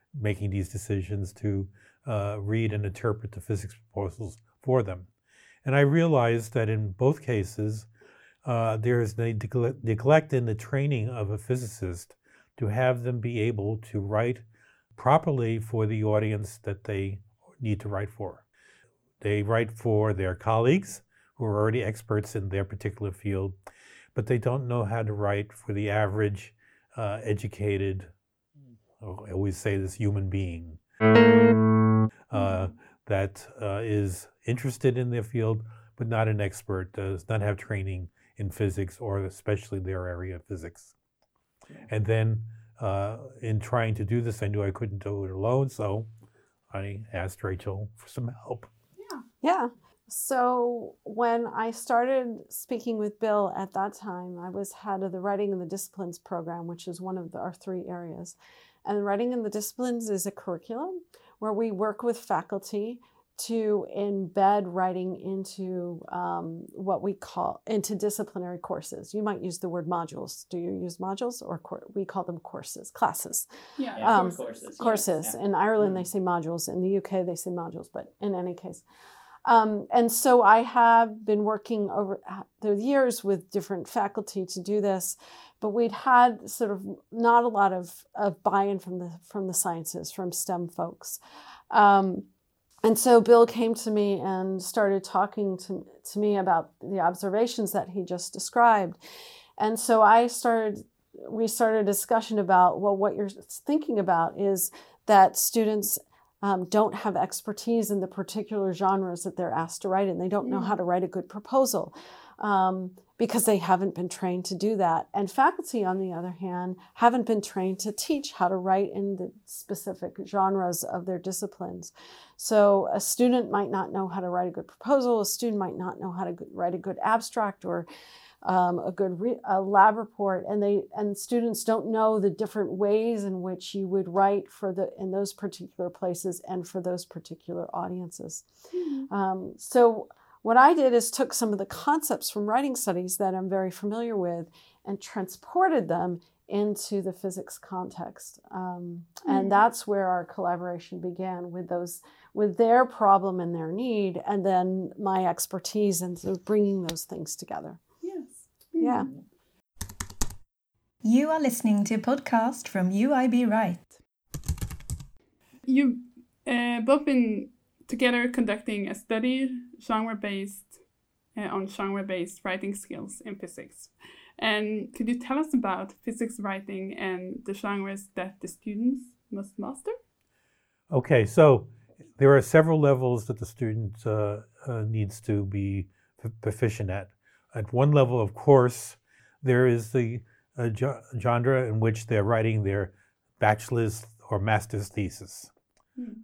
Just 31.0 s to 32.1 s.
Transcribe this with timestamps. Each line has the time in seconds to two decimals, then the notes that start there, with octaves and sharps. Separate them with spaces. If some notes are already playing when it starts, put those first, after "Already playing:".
Already playing: A2 A3
31.15 A#3